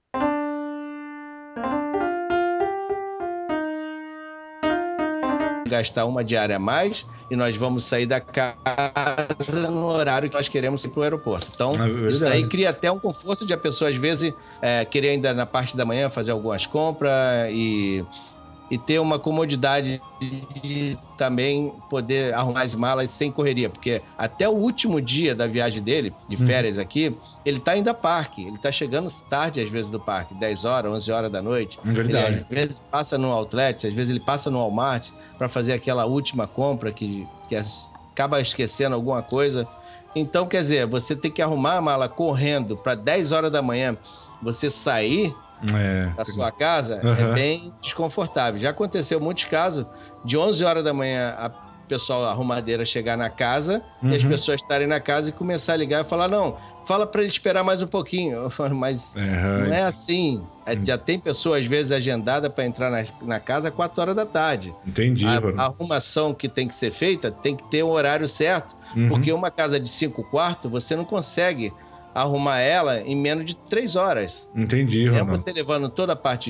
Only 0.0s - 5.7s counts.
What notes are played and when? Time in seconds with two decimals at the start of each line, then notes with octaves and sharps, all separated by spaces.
0.14 C4
0.20 D4
1.56 A#3
1.64 C4
1.71 D4
1.94 G4
2.00 F4
2.30 F4
2.60 G4
2.89 G4
3.20 F4
3.49 D#4
4.63 D#4
4.70 F4
4.99 D#4
5.23 C4
5.29 D4
5.40 D#4
5.43 D4